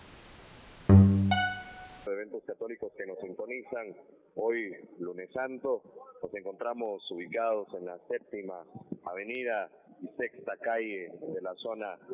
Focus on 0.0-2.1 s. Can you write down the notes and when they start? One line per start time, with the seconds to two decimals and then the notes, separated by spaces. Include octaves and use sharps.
0.89 G2
1.31 F#5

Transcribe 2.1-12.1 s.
de eventos católicos que nos sintonizan. Hoy, lunes santo, nos encontramos ubicados en la séptima avenida y sexta calle de la zona